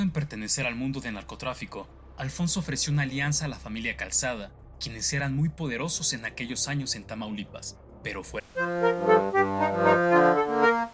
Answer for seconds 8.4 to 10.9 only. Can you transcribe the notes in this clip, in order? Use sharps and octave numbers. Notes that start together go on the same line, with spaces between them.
F3 C5
A#4
G2
A4
G2 G4
D#4
F3
D#4
D3 F4
A4
A#3
A#4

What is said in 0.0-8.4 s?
en pertenecer al mundo del narcotráfico, Alfonso ofreció una alianza a la familia Calzada, quienes eran muy poderosos en aquellos años en Tamaulipas, pero fue